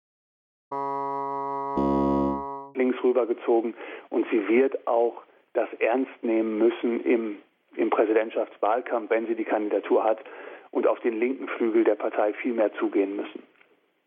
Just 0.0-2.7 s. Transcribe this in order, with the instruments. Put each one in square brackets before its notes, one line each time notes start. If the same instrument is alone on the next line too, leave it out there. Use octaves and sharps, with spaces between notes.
[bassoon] C#3
[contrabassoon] C#2